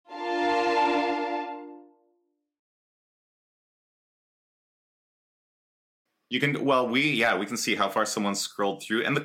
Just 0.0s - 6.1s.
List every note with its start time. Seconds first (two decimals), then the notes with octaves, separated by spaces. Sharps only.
0.12 D4 F4 A#4 F5 A5